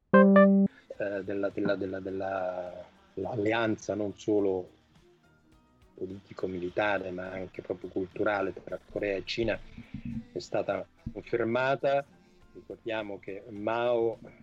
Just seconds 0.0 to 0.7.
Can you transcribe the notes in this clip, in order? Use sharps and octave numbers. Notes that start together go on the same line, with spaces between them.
G3 C5
D5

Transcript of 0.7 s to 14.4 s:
eh, della, della, della, dell'alleanza non solo politico-militare ma anche proprio culturale tra Corea e Cina è stata confermata. Ricordiamo che Mao,